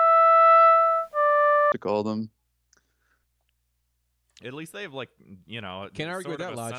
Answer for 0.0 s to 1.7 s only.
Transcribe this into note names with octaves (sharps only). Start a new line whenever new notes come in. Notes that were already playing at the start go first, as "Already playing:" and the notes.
Already playing: E5
D5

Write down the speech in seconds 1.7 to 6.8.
to call them. At least they have like you know Can't argue with that a logic.